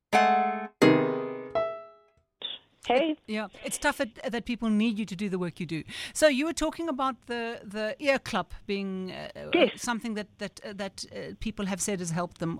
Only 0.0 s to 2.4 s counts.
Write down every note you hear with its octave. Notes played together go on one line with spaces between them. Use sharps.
G#3 A3 F#5
C3 D#3 B3 G#4
E5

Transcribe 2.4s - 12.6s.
hey, yeah, it's tough that, that people need you to do the work you do. So you were talking about the the ear club being uh, yes. something that that uh, that uh, people have said has helped them.